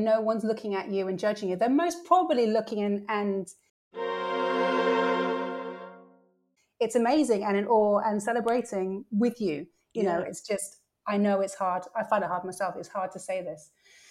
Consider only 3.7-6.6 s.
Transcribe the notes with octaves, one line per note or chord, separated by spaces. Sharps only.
F#3 C4 A#4 C5 C#5 F5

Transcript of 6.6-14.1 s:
it's amazing and in awe and celebrating with you. You know, it's just I know it's hard. I find it hard myself. It's hard to say this.